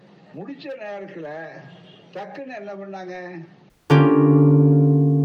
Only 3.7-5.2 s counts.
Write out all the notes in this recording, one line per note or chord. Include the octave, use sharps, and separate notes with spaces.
D3 A#3 C#4 F4 G4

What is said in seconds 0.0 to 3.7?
முடிச்ச நேரத்துல டக்குன்னு என்ன பண்ணாங்க?